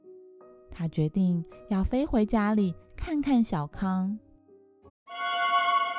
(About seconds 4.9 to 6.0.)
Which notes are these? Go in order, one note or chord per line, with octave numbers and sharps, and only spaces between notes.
F5 C#6 F#6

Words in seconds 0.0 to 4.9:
她决定要飞回家里看看小康。